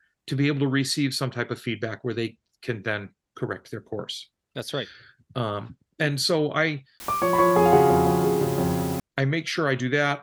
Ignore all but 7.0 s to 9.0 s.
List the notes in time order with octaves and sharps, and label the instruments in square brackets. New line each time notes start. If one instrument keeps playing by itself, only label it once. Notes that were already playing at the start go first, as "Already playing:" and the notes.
[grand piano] D6
F3 C#5 C#6
B5
F3 C#5 C#6
F2 G#4 G#5
F5
C#3 F#4 F#5
F2
F2
C#3
C#3
F2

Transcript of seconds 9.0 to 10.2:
I make sure I do that.